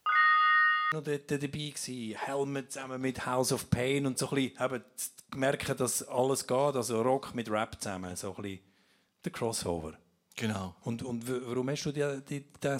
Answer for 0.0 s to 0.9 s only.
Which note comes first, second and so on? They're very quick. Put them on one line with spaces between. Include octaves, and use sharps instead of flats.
D#6 F#6 C7 A#6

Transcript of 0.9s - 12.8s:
noch dort dabei? Gewesen? Helmet zusammen mit House of Pain und so ein bisschen eben zu merken, dass alles geht, also Rock mit Rap zusammen, so ein bisschen der Crossover. Genau. Und, und warum hast du die, die, den